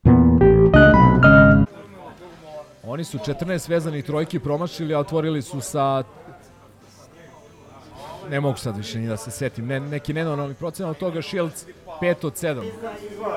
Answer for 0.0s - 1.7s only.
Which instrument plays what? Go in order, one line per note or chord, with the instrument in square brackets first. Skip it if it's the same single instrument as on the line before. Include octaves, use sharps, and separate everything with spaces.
[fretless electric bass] E2 A#2 B3
[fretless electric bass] A1 [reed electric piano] G4
[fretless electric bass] C#2 A3 D4 [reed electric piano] D#5 F#6
[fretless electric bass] B1 C3 [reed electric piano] B5
[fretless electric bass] G#1 C#3 G#3 [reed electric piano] D#5 F6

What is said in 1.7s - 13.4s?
Oni su 14 vezanih trojki promašili, a otvorili su sa ne mogu sad više ni da se setim, ne, neki nenormalni procenat od toga Shields 5 od 7.